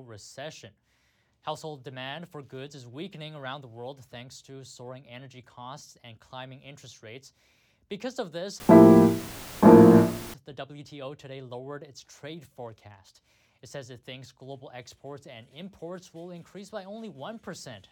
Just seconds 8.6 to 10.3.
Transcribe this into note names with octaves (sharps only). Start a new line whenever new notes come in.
A2 F3 A#3 E4 G4
A#1 A2 F3 A#3